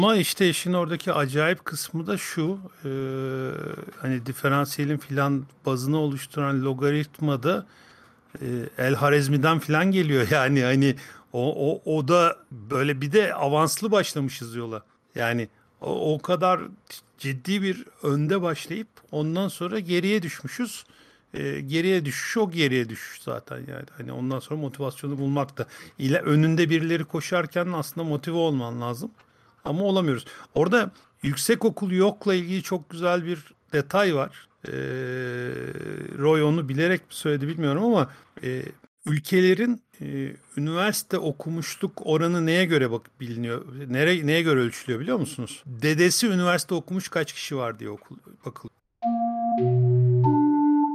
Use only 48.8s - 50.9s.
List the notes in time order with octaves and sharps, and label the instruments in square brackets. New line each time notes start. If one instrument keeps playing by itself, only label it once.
[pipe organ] A#3
B2
D4